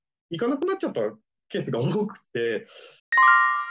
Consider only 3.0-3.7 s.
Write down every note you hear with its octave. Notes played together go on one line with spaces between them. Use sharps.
A#6
C6
D6
F6